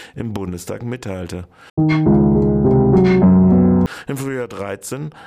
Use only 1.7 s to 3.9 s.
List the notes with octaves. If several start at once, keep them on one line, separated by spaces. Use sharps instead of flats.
D#3
C#2
G#3
C3
F#3
F#2
B3